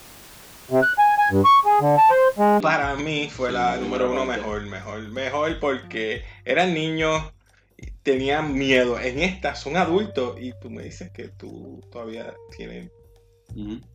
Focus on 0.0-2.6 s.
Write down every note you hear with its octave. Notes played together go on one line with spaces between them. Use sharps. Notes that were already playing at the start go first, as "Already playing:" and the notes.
C3
F#6
G#5
G#5
G2
C#6
G#4
D3
A5
C5
G#3